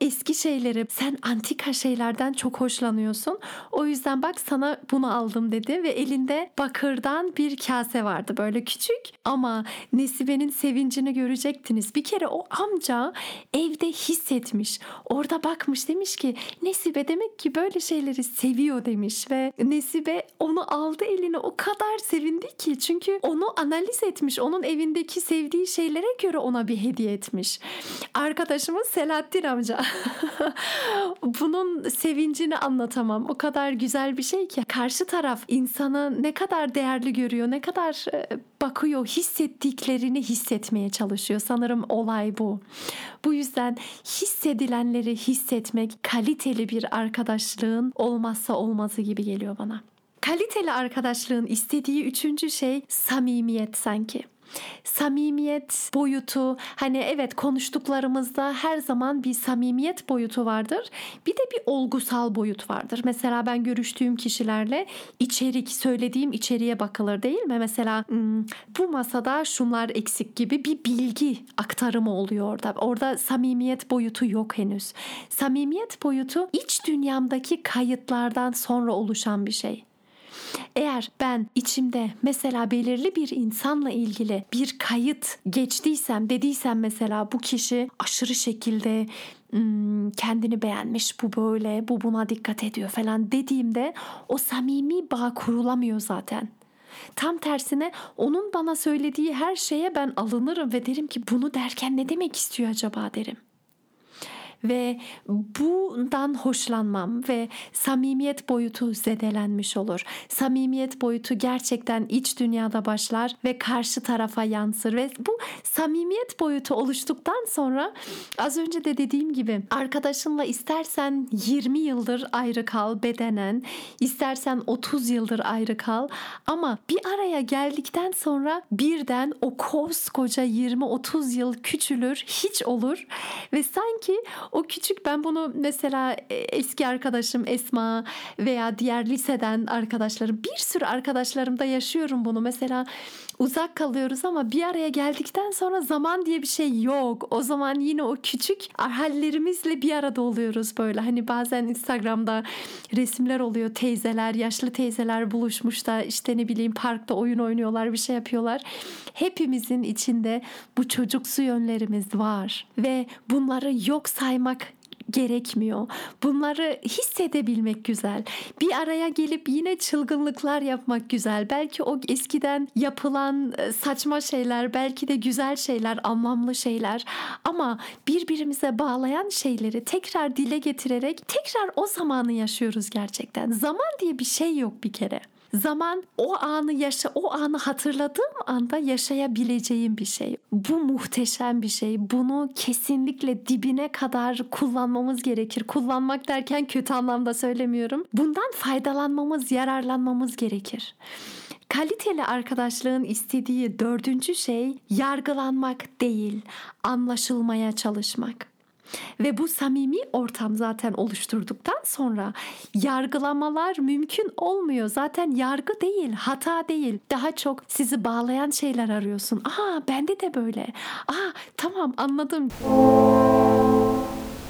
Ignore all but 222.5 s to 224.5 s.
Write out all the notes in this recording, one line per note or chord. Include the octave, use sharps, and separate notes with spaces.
A2 A3 C4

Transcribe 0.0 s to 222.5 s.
eski şeyleri sen antika şeylerden çok hoşlanıyorsun. O yüzden bak sana bunu aldım dedi ve elinde bakırdan bir kase vardı böyle küçük ama Nesibe'nin sevincini görecektiniz. Bir kere o amca evde hissetmiş. Orada bakmış demiş ki Nesibe demek ki böyle şeyleri seviyor demiş ve Nesibe onu aldı eline o kadar sevindi ki çünkü onu analiz etmiş. Onun evindeki sevdiği şeylere göre ona bir hediye etmiş. Arkadaşımız Selahattin amca. Bunun sevincini anlatamam. O kadar güzel bir şey ki karşı taraf insanı ne kadar değerli görüyor, ne kadar e, bakıyor, hissettiklerini hissetmeye çalışıyor. Sanırım olay bu. Bu yüzden hissedilenleri hissetmek kaliteli bir arkadaşlığın olmazsa olmazı gibi geliyor bana. Kaliteli arkadaşlığın istediği üçüncü şey samimiyet sanki samimiyet boyutu hani evet konuştuklarımızda her zaman bir samimiyet boyutu vardır. Bir de bir olgusal boyut vardır. Mesela ben görüştüğüm kişilerle içerik söylediğim içeriğe bakılır değil mi? Mesela hmm, bu masada şunlar eksik gibi bir bilgi aktarımı oluyor orada. Orada samimiyet boyutu yok henüz. Samimiyet boyutu iç dünyamdaki kayıtlardan sonra oluşan bir şey. Eğer ben içimde mesela belirli bir insanla ilgili bir kayıt geçtiysem dediysem mesela bu kişi aşırı şekilde hmm, kendini beğenmiş bu böyle bu buna dikkat ediyor falan dediğimde o samimi bağ kurulamıyor zaten. Tam tersine onun bana söylediği her şeye ben alınırım ve derim ki bunu derken ne demek istiyor acaba derim ve bundan hoşlanmam ve samimiyet boyutu zedelenmiş olur. Samimiyet boyutu gerçekten iç dünyada başlar ve karşı tarafa yansır ve bu samimiyet boyutu oluştuktan sonra az önce de dediğim gibi arkadaşınla istersen 20 yıldır ayrı kal bedenen, istersen 30 yıldır ayrı kal ama bir araya geldikten sonra birden o koskoca 20-30 yıl küçülür, hiç olur ve sanki o küçük ben bunu mesela e, eski arkadaşım Esma veya diğer liseden arkadaşlarım bir sürü arkadaşlarımda yaşıyorum bunu. Mesela uzak kalıyoruz ama bir araya geldikten sonra zaman diye bir şey yok. O zaman yine o küçük hallerimizle bir arada oluyoruz böyle. Hani bazen Instagram'da resimler oluyor teyzeler, yaşlı teyzeler buluşmuş da işte ne bileyim parkta oyun oynuyorlar, bir şey yapıyorlar. Hepimizin içinde bu çocuksu yönlerimiz var ve bunları yok saymak gerekmiyor. Bunları hissedebilmek güzel. Bir araya gelip yine çılgınlıklar yapmak güzel. Belki o eskiden yapılan e, saçma şeyler, belki de güzel şeyler, anlamlı şeyler ama birbirimize bağlayan şeyleri tekrar dile getirerek tekrar o zamanı yaşıyoruz gerçekten. Zaman diye bir şey yok bir kere. Zaman o anı yaşa, o anı hatırladığım anda yaşayabileceğim bir şey. Bu muhteşem bir şey. Bunu kesinlikle dibine kadar kullanmamız gerekir. Kullanmak derken kötü anlamda söylemiyorum. Bundan faydalanmamız, yararlanmamız gerekir. Kaliteli arkadaşlığın istediği dördüncü şey yargılanmak değil, anlaşılmaya çalışmak. Ve bu samimi ortam zaten oluşturduktan sonra yargılamalar mümkün olmuyor. Zaten yargı değil, hata değil. Daha çok sizi bağlayan şeyler arıyorsun. Aa bende de böyle. Aa tamam anladım